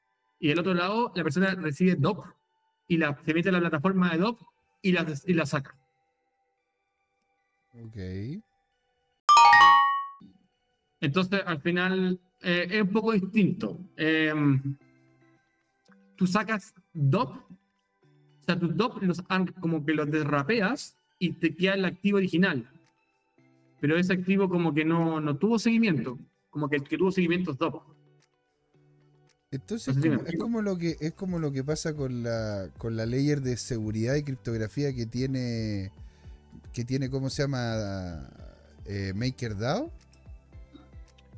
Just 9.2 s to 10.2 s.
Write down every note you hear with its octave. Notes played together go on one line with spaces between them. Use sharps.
D6
A#5
G#5
A#6
C#6